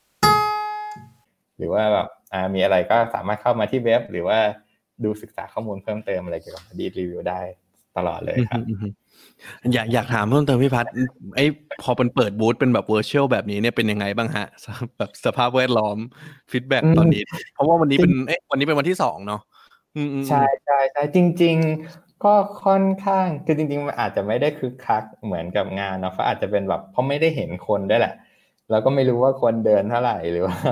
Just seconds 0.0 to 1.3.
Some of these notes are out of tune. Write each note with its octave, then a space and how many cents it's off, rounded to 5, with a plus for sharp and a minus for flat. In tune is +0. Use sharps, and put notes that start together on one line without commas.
G#4 +25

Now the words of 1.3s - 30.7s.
หรือว่าแบบอ่ามีอะไรก็สามารถเข้ามาที่เว็บ หรือว่าดูศึกษาข้อมูลเพิ่มเติมอะไรเกี่ยวกับดีรีวิวได้ตลอดเลยครับอยากอยากถามเพิ่มเติมพี่พัฒไอ้ พอเป็นเปิดบูธเป็นแบบ virtual แบบนี้เนี่ยเป็นยังไงบ้างฮะ แบบสภาพแวดล้อม feedback ตอนนี้ เพราะว่าวันนี้เป็นเอ๊ะวันนี้เป็นวันที่สองเนาะใช่ใช่ใช่จริงๆ ก็ค่อนข้างคือจริงๆมันอาจจะไม่ได้คึกคักเหมือนกับงานเนาะเพราะอาจจะเป็นแบบเพราะไม่ได้เห็นคนด้วยแหละแล้วก็ไม่รู้ว่าคนเดินเท่าไหร่หรือว่า